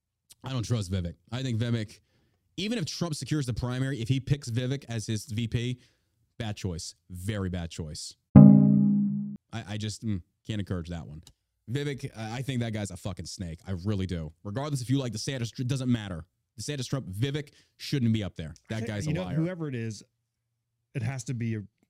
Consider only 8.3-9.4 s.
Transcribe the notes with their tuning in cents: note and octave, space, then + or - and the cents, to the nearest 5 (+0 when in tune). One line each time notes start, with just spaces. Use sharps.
D3 -5 G#3 -35 C4 +0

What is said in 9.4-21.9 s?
I, I just mm, can't encourage that one. Vivek, I think that guy's a fucking snake. I really do. Regardless if you like DeSantis, it doesn't matter. DeSantis, Trump, Vivek shouldn't be up there. That Hey, guy's you a know, liar. whoever it is, it has to be a,